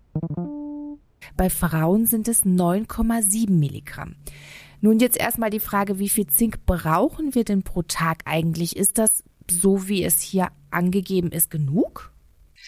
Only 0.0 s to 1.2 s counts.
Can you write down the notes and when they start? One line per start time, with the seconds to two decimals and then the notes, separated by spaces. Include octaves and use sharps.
0.15 D#3
0.23 E3
0.30 D3
0.37 F3
0.44 D4